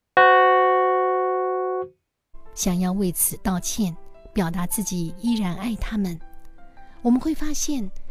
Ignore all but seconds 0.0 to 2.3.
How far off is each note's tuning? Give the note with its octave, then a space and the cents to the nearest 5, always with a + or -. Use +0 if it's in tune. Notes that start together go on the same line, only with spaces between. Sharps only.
F#4 +0 C5 -30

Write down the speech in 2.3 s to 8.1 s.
想要为此道歉，表达自己依然爱他们，我们会发现，